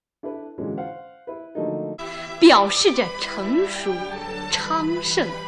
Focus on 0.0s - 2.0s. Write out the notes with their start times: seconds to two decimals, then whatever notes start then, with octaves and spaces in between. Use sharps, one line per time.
0.23 D4 E4 A4 B4
0.58 A#2 D3 E3 G#3 C#4 F#4
0.77 C5 F5 F#5
1.27 E4 B4
1.55 D3 F3 F#3 A3 A#3 D#4